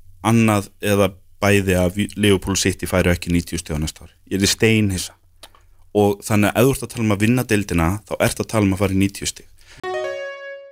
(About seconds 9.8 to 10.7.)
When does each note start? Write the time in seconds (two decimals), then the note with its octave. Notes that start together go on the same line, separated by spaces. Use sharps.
9.84 F#4
9.94 D#5
10.04 C#5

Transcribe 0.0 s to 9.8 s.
annað eða bæði af Liverpool City færu ekki 90 stíð á næsta ári. Ég er því steinhissa og þannig að ef þú ert að tala um að vinna deildina þá ert að tala um að fara í 90 stíð